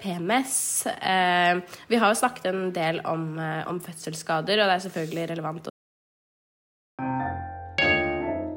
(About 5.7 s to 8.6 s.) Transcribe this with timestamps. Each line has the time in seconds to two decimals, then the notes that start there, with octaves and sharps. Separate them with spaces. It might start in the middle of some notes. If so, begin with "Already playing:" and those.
6.99 C3 G5
7.20 F1 F5 A6
7.78 D#2 D3 A3 F4 C#5 D#5 G5
8.20 F2 C#4 D#4 E5 A5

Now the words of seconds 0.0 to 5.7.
PMS? vi har jo snakket en del om, eh, om fødselsskader, og det er selvfølgelig relevant